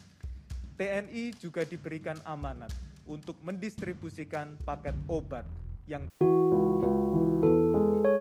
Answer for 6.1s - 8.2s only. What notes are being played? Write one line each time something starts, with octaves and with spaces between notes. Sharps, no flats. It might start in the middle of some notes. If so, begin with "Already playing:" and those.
E3 F#4
C#2
C#2
E3
E2 A4
G#3
C#5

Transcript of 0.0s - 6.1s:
TNI juga diberikan amanat untuk mendistribusikan paket obat yang